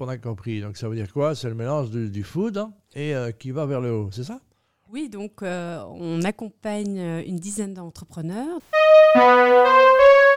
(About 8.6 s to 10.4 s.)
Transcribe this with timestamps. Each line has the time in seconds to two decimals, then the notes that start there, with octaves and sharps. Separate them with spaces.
8.73 D#5
9.15 B3
9.64 C5
9.99 C#5